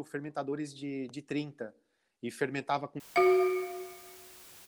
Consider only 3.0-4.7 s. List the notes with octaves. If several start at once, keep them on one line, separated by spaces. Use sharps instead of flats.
F#4 F5